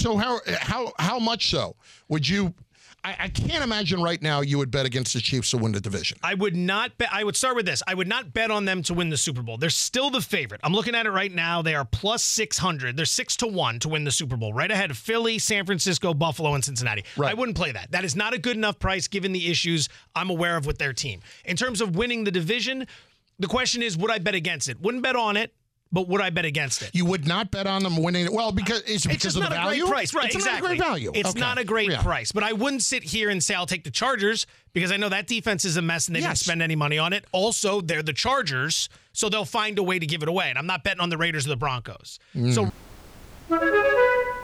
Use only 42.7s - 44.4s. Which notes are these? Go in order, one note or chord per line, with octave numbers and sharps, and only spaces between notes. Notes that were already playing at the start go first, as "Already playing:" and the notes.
E4
C#5
G#4
C#5
B4